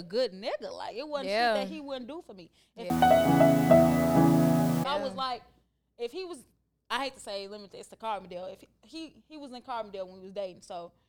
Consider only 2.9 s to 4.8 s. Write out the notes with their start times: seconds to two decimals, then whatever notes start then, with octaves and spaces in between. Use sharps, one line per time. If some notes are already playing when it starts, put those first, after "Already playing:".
Already playing: E2 F#5
3.02 F#5
3.11 E5
3.25 C#3 E3
3.40 E5
3.70 E2 E5
4.15 C#3 E3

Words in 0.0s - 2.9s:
good nigga. Like it wasn't Yeah. shit that he wouldn't do for me. If